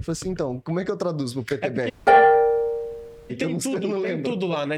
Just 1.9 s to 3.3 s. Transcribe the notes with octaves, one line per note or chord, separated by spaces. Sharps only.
A#4 D5 G5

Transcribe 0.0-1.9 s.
Eu falei assim, então, como é que eu traduzo pro É PTBR?